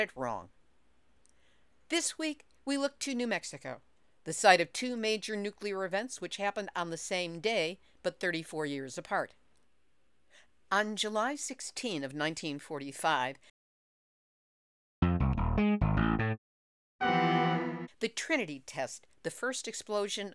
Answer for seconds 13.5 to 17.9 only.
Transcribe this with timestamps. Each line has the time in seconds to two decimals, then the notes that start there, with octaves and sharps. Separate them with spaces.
15.02 F2
15.20 C2
15.37 D#1
15.57 G#3
15.81 G#1
15.97 A1
16.19 A2
17.02 E3 F3 B3 C4 G4 F#5